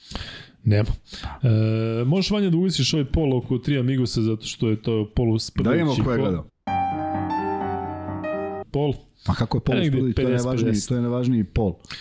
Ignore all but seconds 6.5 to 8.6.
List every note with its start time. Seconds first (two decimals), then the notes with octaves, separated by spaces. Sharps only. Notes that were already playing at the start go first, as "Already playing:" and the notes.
6.67 F#2 G5
6.92 D#3
6.99 G5
7.14 F#2
7.30 A5
7.38 G3
7.61 F#2 F#5
7.84 D#3
8.08 F#2
8.24 D#5
8.32 G3